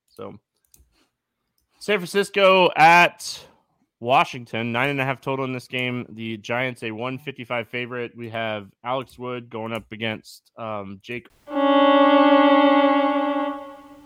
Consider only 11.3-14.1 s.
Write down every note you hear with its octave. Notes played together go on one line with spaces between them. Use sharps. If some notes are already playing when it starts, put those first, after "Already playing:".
C#4 D4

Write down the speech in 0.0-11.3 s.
So San Francisco at Washington, nine and a half total in this game. The Giants a 155 favorite. We have Alex Wood going up against um, Jake